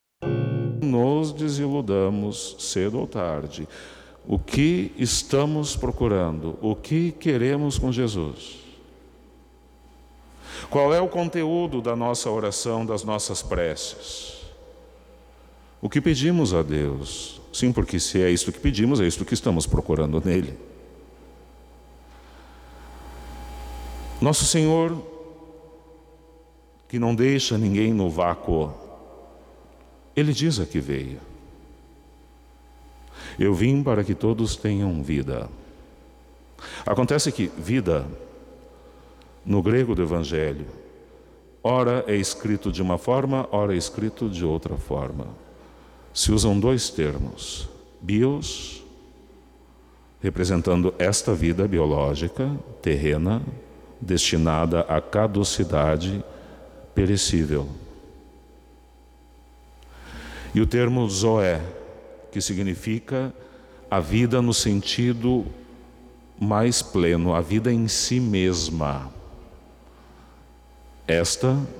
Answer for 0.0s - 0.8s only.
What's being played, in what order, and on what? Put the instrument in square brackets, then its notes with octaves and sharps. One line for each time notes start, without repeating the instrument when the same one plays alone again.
[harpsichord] C#2 [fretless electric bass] A#2 D3 F3